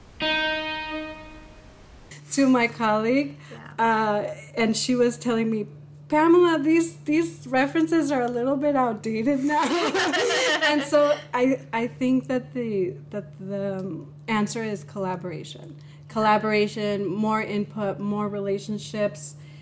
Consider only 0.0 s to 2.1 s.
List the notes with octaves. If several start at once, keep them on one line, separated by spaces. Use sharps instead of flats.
D#4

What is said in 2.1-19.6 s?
to my colleague, uh, and she was telling me, Pamela, these these references are a little bit outdated now, and so I I think that the that the answer is collaboration, collaboration, more input, more relationships,